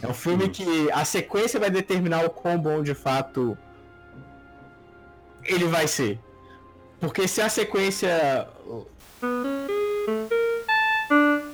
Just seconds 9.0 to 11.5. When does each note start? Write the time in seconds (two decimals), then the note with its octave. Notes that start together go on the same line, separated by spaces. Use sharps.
9.22 B3
9.44 C#4
9.68 G#4
10.07 A3
10.31 A#4
10.69 A5
11.11 D4